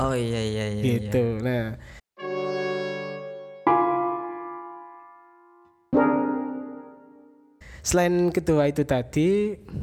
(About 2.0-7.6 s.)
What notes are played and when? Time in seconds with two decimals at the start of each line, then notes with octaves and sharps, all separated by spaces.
2.19 D3 G3 F#4 C#5
3.67 F4 G#5 B5 D6
5.93 C4 D4 G#4 A#4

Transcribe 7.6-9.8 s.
selain kedua itu tadi,